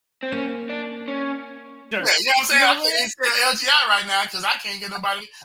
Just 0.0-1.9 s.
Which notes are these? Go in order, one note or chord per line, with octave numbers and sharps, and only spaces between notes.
C4
A#3 C#4
D4
C#4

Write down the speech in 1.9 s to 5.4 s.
you know what I'm saying? You know I can't say LGI right now because I can't get nobody